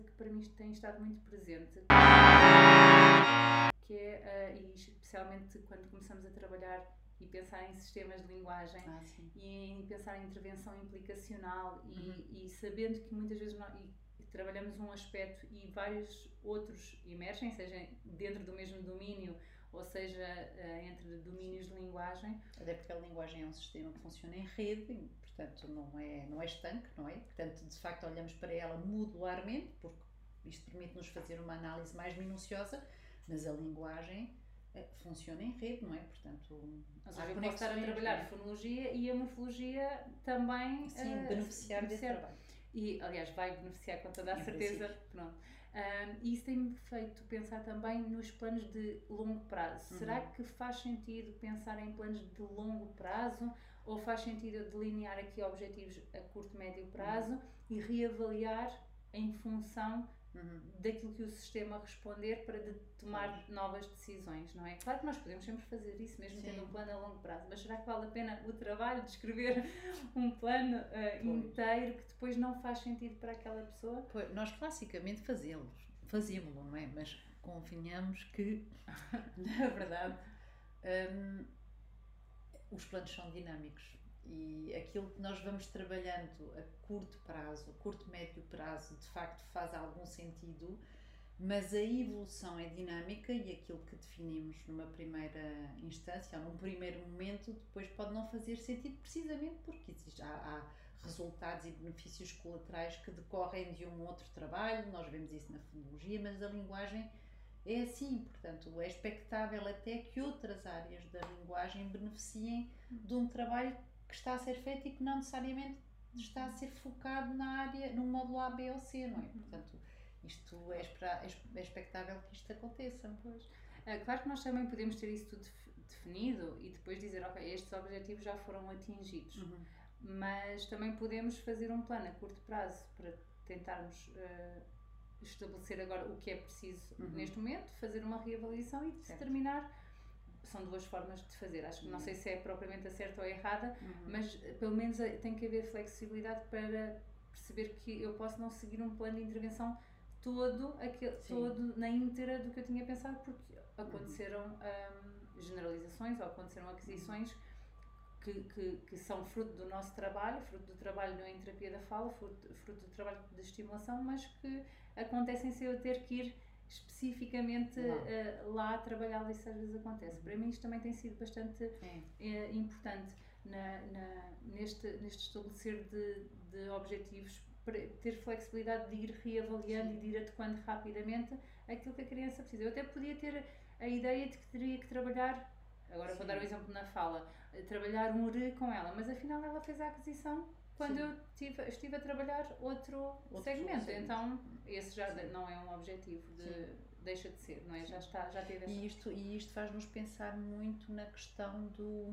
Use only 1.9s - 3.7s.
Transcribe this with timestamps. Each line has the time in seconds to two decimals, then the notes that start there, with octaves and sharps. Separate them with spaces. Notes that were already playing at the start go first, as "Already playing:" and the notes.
Already playing: D2 C#3 G3 B3
1.99 G5
2.39 C#3 E3 G3 C#4 A#5
3.22 A#2 A#3 C#4 A#5